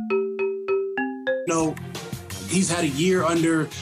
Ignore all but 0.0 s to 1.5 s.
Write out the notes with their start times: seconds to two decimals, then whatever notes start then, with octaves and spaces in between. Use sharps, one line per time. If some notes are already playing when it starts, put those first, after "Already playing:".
Already playing: A3
0.10 G4
0.39 G4
0.68 G4
0.98 C4
1.27 C5